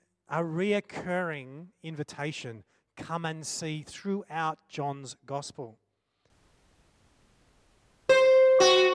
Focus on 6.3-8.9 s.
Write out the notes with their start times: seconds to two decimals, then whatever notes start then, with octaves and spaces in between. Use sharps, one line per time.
8.09 C5
8.60 F#4